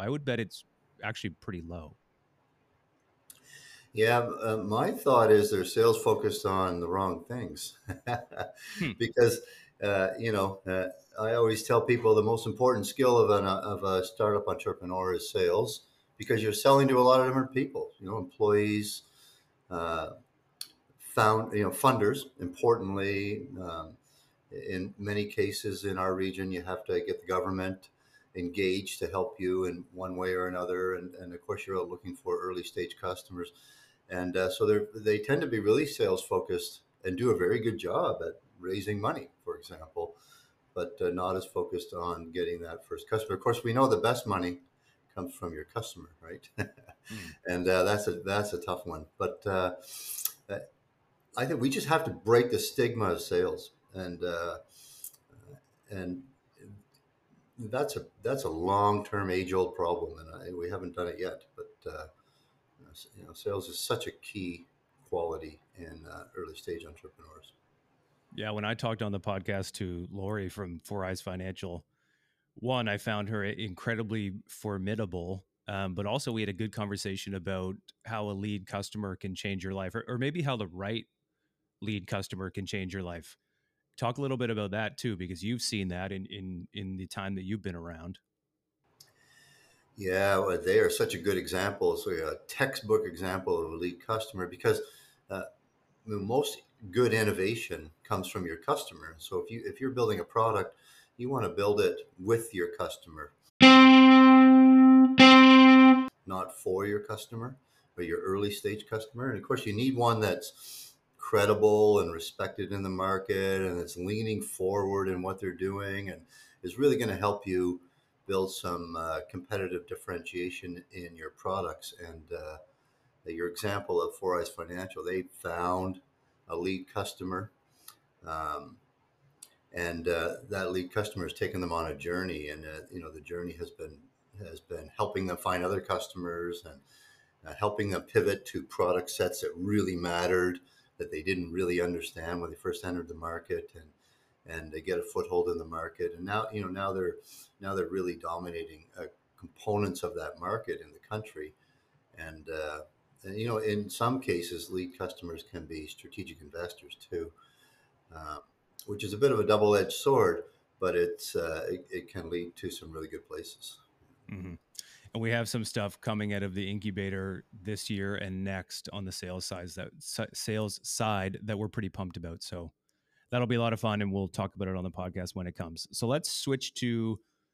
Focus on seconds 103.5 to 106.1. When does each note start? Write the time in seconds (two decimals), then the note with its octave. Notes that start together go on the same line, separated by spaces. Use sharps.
103.62 C4
105.20 C4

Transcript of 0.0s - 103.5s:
I would bet it's actually pretty low. Yeah, uh, my thought is they're sales focused on the wrong things hmm. because uh, you know, uh, I always tell people the most important skill of, an, of a startup entrepreneur is sales because you're selling to a lot of different people, you know, employees, uh, found, you know, funders, importantly, um, in many cases in our region, you have to get the government engaged to help you in one way or another. And, and of course, you're looking for early stage customers. And uh, so they tend to be really sales focused and do a very good job at raising money, for example, but uh, not as focused on getting that first customer. Of course, we know the best money comes from your customer, right? mm. And uh, that's a that's a tough one. But uh, I think we just have to break the stigma of sales, and uh, and that's a that's a long term, age old problem, and I, we haven't done it yet. But uh, you know, sales is such a key quality in uh, early stage entrepreneurs. Yeah, when I talked on the podcast to Lori from Four Eyes Financial, one, I found her incredibly formidable, um, but also we had a good conversation about how a lead customer can change your life, or, or maybe how the right lead customer can change your life. Talk a little bit about that too, because you've seen that in in in the time that you've been around. Yeah, well, they are such a good example, so a textbook example of a lead customer because uh, most good innovation comes from your customer. So if you if you're building a product, you want to build it with your customer,